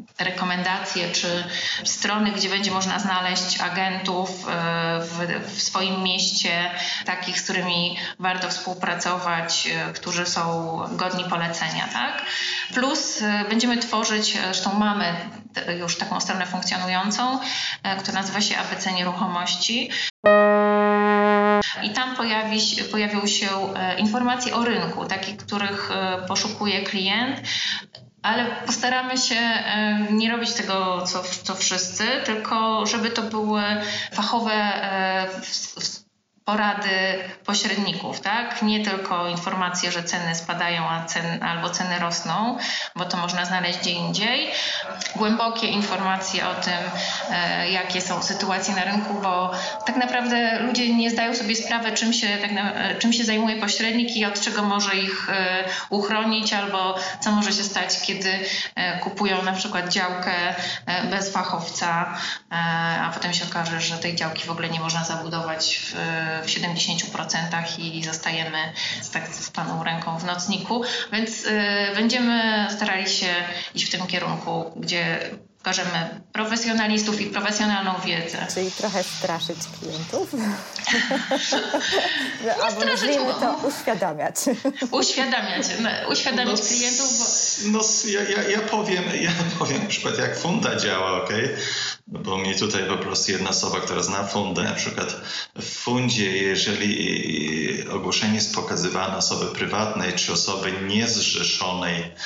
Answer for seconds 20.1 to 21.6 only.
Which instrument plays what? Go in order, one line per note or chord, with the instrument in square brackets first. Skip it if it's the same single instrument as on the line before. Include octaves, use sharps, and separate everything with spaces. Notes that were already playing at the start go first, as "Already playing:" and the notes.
[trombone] G#3 [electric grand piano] D#5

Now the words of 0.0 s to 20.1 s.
rekomendacje czy strony, gdzie będzie można znaleźć agentów e, w, w, swoim mieście, takich, z którymi warto współpracować, e, którzy są godni polecenia, tak? Plus będziemy tworzyć, zresztą mamy już taką stronę funkcjonującą, która nazywa się ABC Nieruchomości